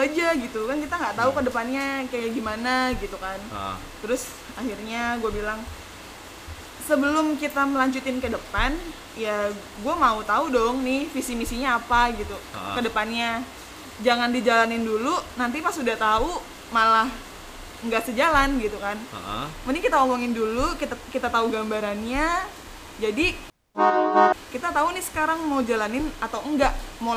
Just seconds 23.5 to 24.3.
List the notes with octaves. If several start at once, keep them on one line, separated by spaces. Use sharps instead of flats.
G#3 D#4 F#4
G#3 D#4 F#4